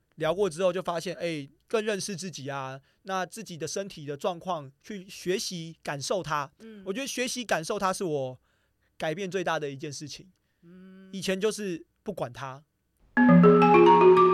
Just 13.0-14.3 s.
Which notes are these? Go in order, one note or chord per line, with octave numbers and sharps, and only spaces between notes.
B3
F3
G#4
G#5
F4
A#5
F#4
D6